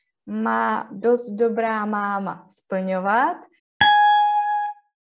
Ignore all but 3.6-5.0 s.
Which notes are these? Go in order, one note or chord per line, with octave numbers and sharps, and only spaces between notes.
G#5